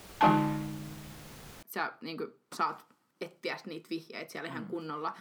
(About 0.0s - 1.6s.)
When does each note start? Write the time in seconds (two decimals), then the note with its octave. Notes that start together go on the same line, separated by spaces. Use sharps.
0.21 D3 E3 G#3 D#4 G#5 A5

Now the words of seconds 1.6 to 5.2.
sä niin kuin, saat etsiä niitä vihjeitä siellä ihan kunnolla.